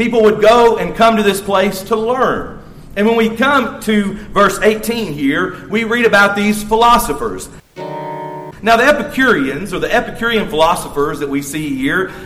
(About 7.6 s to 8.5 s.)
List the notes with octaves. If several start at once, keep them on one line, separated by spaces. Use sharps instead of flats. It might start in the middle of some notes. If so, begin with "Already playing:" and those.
D3 D#3 F#3 F#4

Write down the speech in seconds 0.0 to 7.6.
People would go and come to this place to learn. And when we come to verse 18 here, we read about these philosophers.